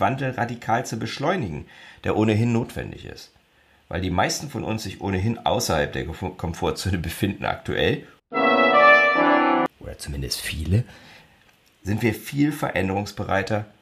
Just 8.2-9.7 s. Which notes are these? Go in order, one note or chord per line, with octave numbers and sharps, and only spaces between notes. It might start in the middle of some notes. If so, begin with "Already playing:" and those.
E2 C#3 A#3 B3 C#4 E5
D5
E3 F#3 C4 D4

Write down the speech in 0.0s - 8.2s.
Wandel radikal zu beschleunigen, der ohnehin notwendig ist. Weil die meisten von uns sich ohnehin außerhalb der Komfortzone befinden aktuell,